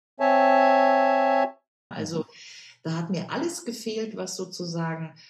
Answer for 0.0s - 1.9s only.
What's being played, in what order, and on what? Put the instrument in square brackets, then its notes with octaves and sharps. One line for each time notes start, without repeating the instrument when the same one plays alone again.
[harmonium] C4 C#5 E5 G#5 A5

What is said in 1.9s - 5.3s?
Also da hat mir alles gefehlt, was sozusagen